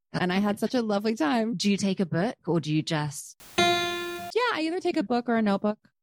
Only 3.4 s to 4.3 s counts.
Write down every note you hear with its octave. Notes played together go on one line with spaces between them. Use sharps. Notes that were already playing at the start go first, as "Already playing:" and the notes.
F4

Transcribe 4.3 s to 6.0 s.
Yeah, I either take a book or a notebook